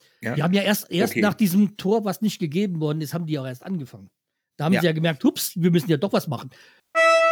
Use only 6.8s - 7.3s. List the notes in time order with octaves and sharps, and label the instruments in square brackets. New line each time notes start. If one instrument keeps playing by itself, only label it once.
[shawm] E5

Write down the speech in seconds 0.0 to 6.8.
Ja. Die haben ja erst, erst Okay. nach diesem Tor, was nicht gegeben worden ist, haben die auch erst angefangen. Da haben Ja. sie ja gemerkt, hups, wir müssen ja doch was machen.